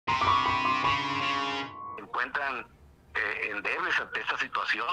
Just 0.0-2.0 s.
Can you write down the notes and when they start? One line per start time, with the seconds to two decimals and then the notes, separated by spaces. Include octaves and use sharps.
0.08 C3 A#5 C6
0.21 D6
0.27 B5 C#6
0.46 B5 C#6
0.65 C6 D6
0.84 C#3 B5 C#6
1.22 C#3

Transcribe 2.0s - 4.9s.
encuentran eh, endebles ante esta situación,